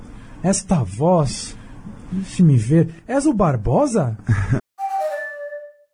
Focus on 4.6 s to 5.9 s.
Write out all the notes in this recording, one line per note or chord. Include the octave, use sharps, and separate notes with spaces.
G5
G5
D#5
D5